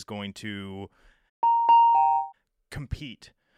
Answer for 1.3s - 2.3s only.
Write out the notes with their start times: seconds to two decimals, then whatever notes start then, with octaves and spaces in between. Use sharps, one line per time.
1.43 A#5
1.69 A#5
1.95 G5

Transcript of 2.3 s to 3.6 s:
compete